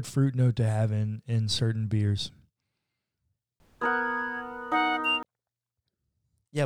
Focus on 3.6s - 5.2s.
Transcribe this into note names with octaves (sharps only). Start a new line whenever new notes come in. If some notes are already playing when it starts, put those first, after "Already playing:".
B3 A#4 F#5 G#6
D#4 F#5
F7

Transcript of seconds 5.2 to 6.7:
Yeah,